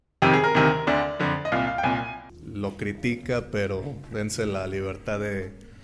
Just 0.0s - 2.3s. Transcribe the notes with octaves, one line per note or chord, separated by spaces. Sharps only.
F2 C3 D#3 G4
G#4
A#4
D2 C3 D#3
D2 D3 D5
F2 D3
D#5
C2 A#2 F5
F5
G5
C2 A#2 G#5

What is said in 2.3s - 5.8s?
lo critica, pero dense la libertad de